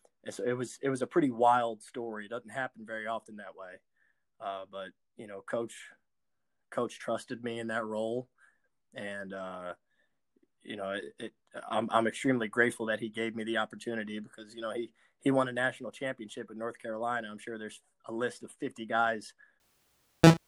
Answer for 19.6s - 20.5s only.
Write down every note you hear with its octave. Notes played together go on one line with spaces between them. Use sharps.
E3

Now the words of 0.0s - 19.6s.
And so it was it was a pretty wild story. It doesn't happen very often that way. Uh, but you know, coach coach trusted me in that role, and uh, you know, it, it, I'm I'm extremely grateful that he gave me the opportunity because you know he he won a national championship in North Carolina. I'm sure there's a list of 50 guys